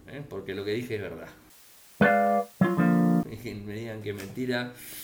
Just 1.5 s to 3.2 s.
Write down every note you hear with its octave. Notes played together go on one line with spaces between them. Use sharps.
G#3 B4 C5 D5 F5
F#3 F4
D3 F3 A#3